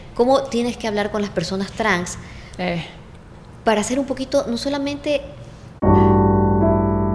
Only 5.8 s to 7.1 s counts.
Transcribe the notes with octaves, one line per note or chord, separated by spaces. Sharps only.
A1 G2 E3 F#4
E4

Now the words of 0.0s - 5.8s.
cómo tienes que hablar con las personas trans Eh, para ser un poquito, no solamente